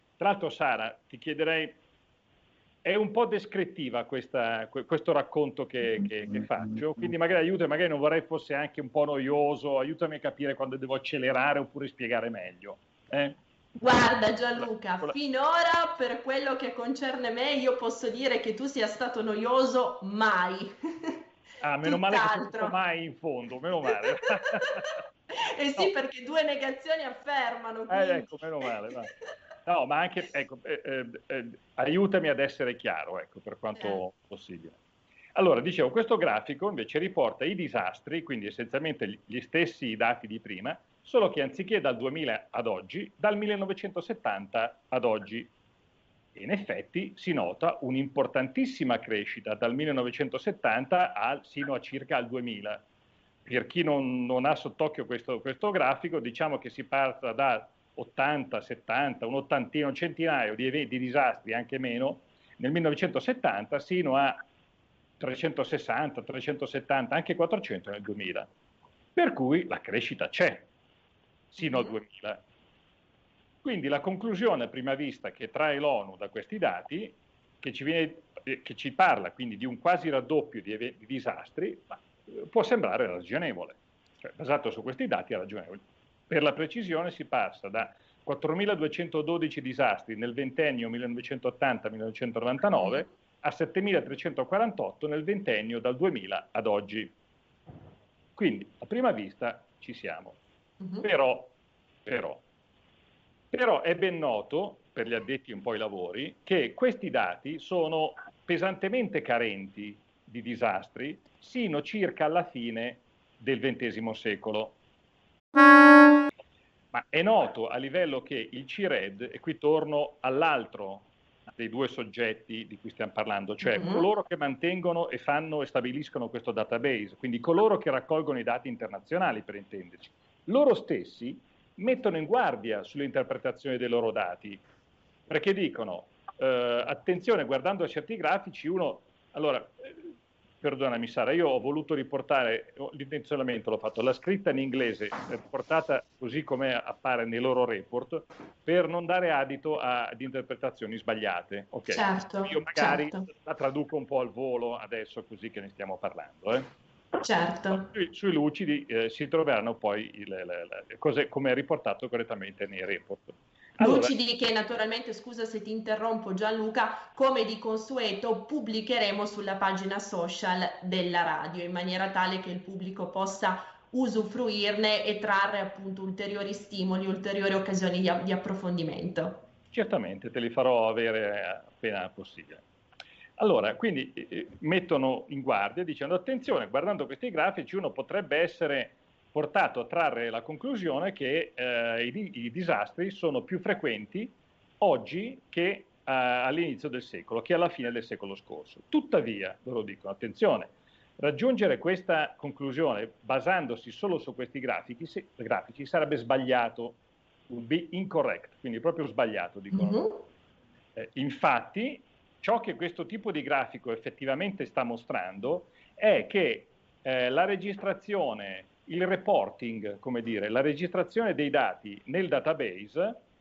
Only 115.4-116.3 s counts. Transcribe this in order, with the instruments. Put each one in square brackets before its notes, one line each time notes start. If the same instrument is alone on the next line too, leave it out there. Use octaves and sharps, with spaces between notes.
[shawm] C#4 [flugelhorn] D4